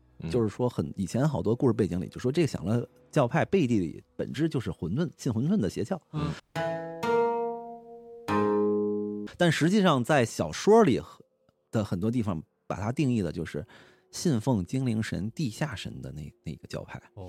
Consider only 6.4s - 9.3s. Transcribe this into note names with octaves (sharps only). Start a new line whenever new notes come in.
E3
A#3
G#2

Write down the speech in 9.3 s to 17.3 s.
但实际上在小说里的很多地方把它定义的就是信奉精灵神地下神的那那个教派。